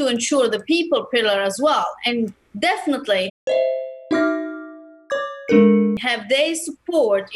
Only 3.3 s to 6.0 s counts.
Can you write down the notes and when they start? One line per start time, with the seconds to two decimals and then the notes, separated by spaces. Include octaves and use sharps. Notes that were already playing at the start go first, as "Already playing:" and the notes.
3.47 C5 D#5 E5
4.11 D#4 F#4 E5 D6 F6 A#6
5.10 C#5 D6 G#6
5.48 G#3 D4 A4 A#4 C#7